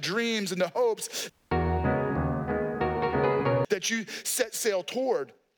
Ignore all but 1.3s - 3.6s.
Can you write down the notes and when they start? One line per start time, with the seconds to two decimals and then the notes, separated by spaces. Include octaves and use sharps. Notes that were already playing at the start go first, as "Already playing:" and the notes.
1.51 E2 F#4 A#4
1.84 C#3 G#3 B3
2.15 D#2
2.48 D#3 G#3 B3
2.80 D#2 F#4 A#4
3.02 F#4 A#4
3.13 C#3 G#3 B3
3.24 G#4 B4
3.45 B2 A#4 C#5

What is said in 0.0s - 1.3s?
dreams and the hopes